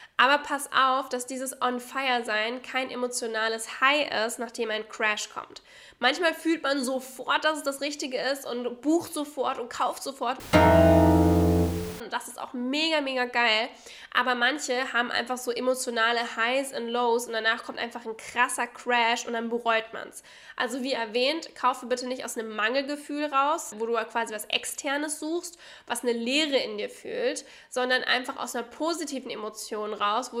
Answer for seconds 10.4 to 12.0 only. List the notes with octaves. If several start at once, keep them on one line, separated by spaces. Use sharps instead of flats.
F2 E3 D#4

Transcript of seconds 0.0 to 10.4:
aber pass auf, dass dieses On Fire sein kein emotionales High ist, nachdem ein Crash kommt. Manchmal fühlt man sofort, dass es das Richtige ist und bucht sofort und kauft sofort